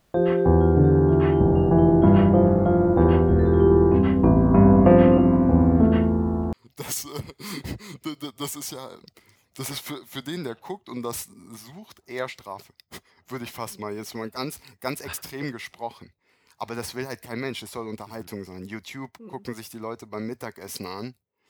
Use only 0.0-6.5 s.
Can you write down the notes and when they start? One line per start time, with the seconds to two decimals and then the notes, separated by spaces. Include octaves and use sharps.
0.14 F3 G4
0.38 G4
0.45 E2
0.61 F4
0.77 D3
0.84 G4
1.09 E3 F4
1.32 E4
1.40 F1
1.55 D4
1.71 E3
1.79 E4
2.02 G2 F4
2.34 F3 E4
2.66 F3 F4
2.97 E2 G4
3.28 E1 F4
3.39 A4
3.46 G4
3.54 F4
3.60 G3 E4
3.91 G2 C4
4.23 A1 B3
4.54 G2 C4
4.85 F3 D4
4.98 C4
5.12 D4
5.18 F3
5.49 E2
5.80 A3 F4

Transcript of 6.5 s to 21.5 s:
Das, äh, das ist ja, das ist für, für den, der guckt und das sucht, eher Strafe. Würde ich fast mal jetzt mal ganz, ganz extrem gesprochen. Aber das will halt kein Mensch. Es soll Unterhaltung sein. YouTube gucken sich die Leute beim Mittagessen an